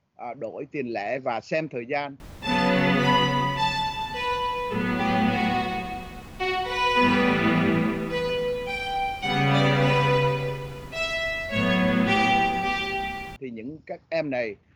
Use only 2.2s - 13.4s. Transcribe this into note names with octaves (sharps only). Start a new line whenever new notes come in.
C#3 F#3 B3 A5
B5
A5
B4
A2 F#3 B3 A4
G4
F#4
F#4
B4
A2 E3 G3 B3
B4
G5
C#3 G3 B3 F#5
D5
B4
E5
A2 F#3 B3 C#5
G4
G4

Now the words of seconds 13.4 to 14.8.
Thì những các em này